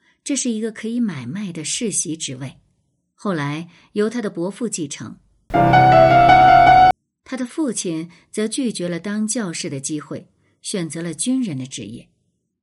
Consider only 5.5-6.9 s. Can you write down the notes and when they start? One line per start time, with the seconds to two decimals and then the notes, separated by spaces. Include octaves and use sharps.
5.54 C3 E3 G3 F5
5.73 F#5
5.92 E5
6.10 F5
6.29 F#5
6.48 F5
6.67 F#5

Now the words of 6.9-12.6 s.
他的父亲则拒绝了当教士的机会，选择了军人的职业。